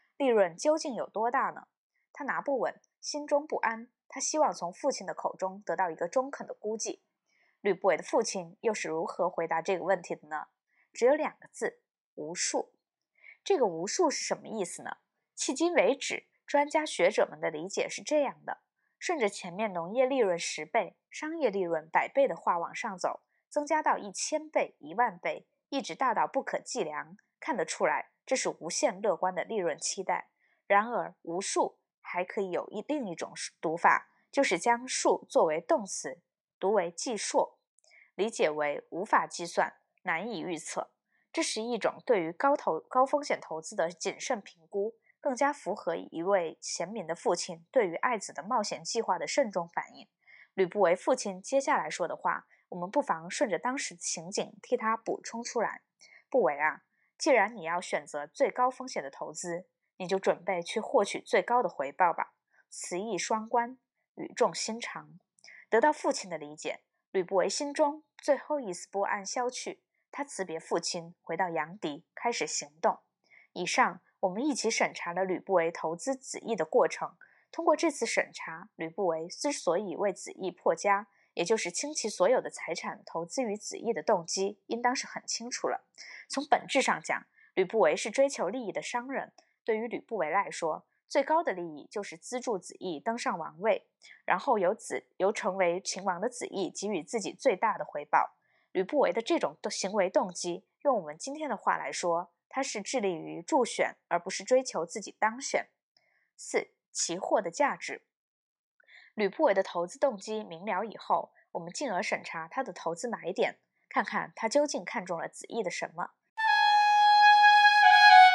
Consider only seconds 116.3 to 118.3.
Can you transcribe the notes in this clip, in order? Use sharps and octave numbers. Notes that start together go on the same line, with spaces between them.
A5
G#5
F#5
G#5
F#5